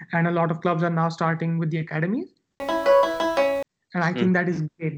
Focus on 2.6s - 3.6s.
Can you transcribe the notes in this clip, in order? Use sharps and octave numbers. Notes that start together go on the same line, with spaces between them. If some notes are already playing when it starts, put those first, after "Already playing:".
Already playing: C#4
E4
B4 C#5
E4
E4
C#4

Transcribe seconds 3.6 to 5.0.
and I mm. think that is great.